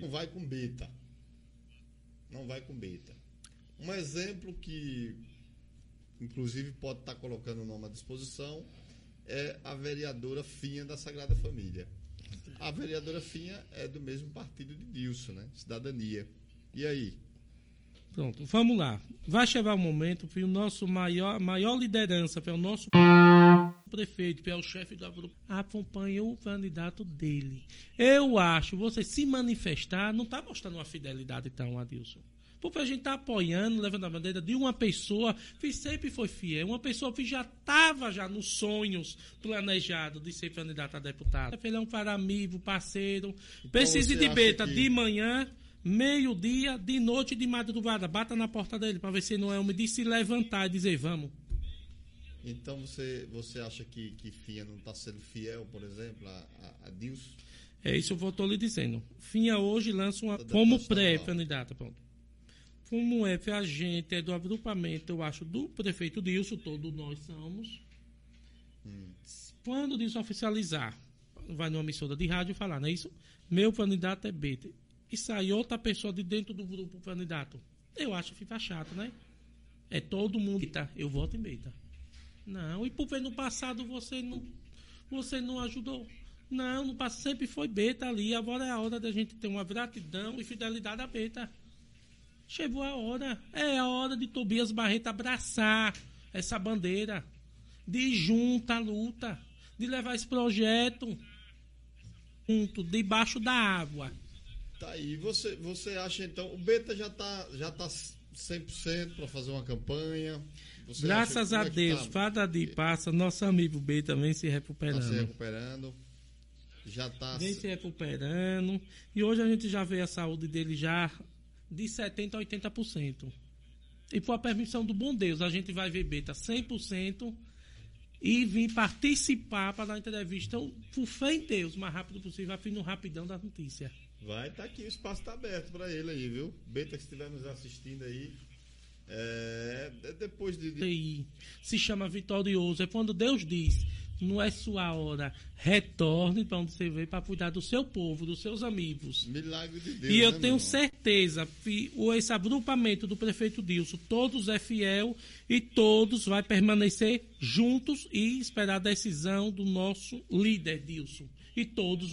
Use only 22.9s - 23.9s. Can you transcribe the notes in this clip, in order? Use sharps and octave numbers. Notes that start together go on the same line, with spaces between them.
F3